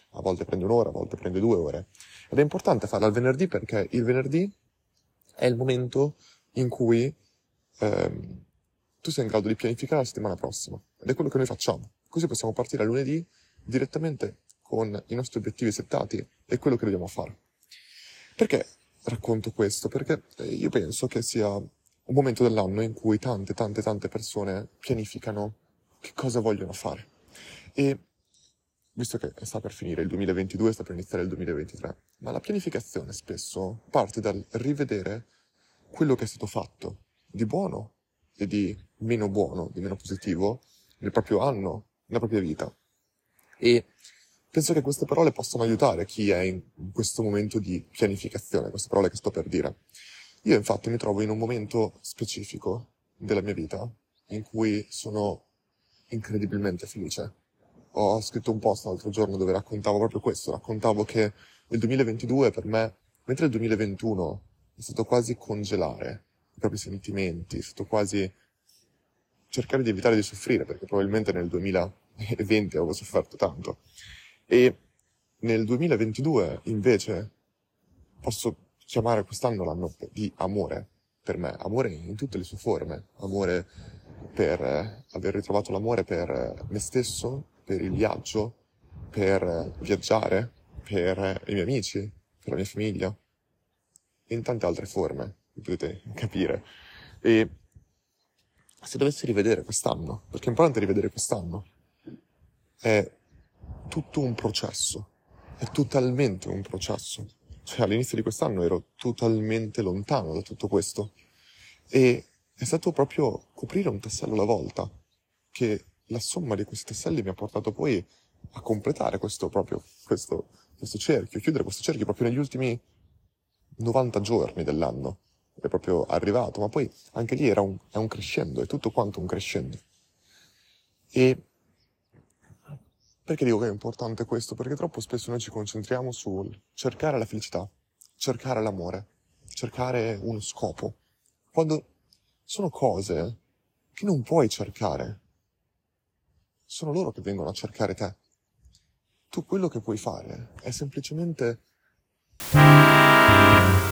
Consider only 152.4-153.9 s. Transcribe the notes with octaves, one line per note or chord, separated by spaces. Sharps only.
D3 G#3 C4 E4 G4 A#4
G2
F#2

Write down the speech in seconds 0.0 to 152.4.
A volte prende un'ora, a volte prende due ore. Ed è importante farla il venerdì perché il venerdì è il momento in cui ehm, tu sei in grado di pianificare la settimana prossima. Ed è quello che noi facciamo. Così possiamo partire a lunedì direttamente con i nostri obiettivi settati e quello che dobbiamo fare. Perché racconto questo? Perché eh, io penso che sia un momento dell'anno in cui tante, tante, tante persone pianificano che cosa vogliono fare. E visto che sta per finire il 2022, sta per iniziare il 2023, ma la pianificazione spesso parte dal rivedere quello che è stato fatto di buono e di meno buono, di meno positivo nel proprio anno, nella propria vita. E penso che queste parole possano aiutare chi è in questo momento di pianificazione, queste parole che sto per dire. Io infatti mi trovo in un momento specifico della mia vita in cui sono incredibilmente felice. Ho scritto un post l'altro giorno dove raccontavo proprio questo, raccontavo che il 2022 per me, mentre il 2021 è stato quasi congelare i propri sentimenti, è stato quasi cercare di evitare di soffrire, perché probabilmente nel 2020 avevo sofferto tanto. E nel 2022 invece posso chiamare quest'anno l'anno di amore per me, amore in tutte le sue forme, amore per eh, aver ritrovato l'amore per eh, me stesso, per il viaggio, per eh, viaggiare, per i miei amici, per la mia famiglia, e in tante altre forme, potete capire. E se dovessi rivedere quest'anno, perché è importante rivedere quest'anno, è tutto un processo, è totalmente un processo. Cioè all'inizio di quest'anno ero totalmente lontano da tutto questo e è stato proprio coprire un tassello alla volta, che la somma di questi tasselli mi ha portato poi a completare questo proprio, questo, questo cerchio, chiudere questo cerchio proprio negli ultimi 90 giorni dell'anno. È proprio arrivato, ma poi anche lì era un, è un crescendo, è tutto quanto un crescendo. E perché dico che è importante questo? Perché troppo spesso noi ci concentriamo sul cercare la felicità, cercare l'amore, cercare uno scopo, quando sono cose che non puoi cercare. Sono loro che vengono a cercare te. Tu quello che puoi fare è semplicemente